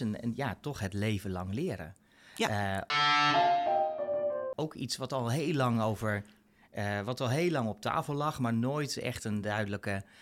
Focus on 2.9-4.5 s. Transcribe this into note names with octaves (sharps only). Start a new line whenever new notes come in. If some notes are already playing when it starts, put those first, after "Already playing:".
Already playing: D3
F5 A5
D#5 G5
D5
D5
C5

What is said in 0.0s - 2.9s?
een, een, ja, toch het leven lang leren. Ja.